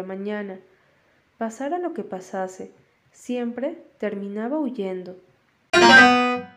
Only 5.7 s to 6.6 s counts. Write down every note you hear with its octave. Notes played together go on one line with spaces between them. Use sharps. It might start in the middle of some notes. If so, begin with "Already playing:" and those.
F4
A#3
C4
B3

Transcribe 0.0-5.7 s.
mañana. Pasara lo que pasase, siempre terminaba huyendo.